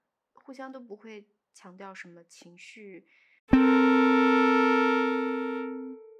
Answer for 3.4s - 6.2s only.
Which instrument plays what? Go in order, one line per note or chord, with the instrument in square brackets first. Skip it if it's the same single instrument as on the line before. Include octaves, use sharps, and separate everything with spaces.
[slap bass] C4 [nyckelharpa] A4 A#4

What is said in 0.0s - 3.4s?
互相都不会强调什么情绪？